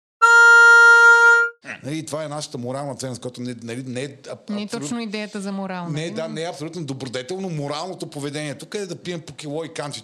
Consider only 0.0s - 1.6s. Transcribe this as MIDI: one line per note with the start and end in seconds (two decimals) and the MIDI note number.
0.23 1.44 70
0.23 1.44 89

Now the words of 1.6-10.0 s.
Нали, това е нашата морална ценност, която не, нали, не е... Абсолютно, не е точно идеята за морална. Не, да, не е абсолютно добродетелно моралното поведение. Тук е да пием по кило и канче.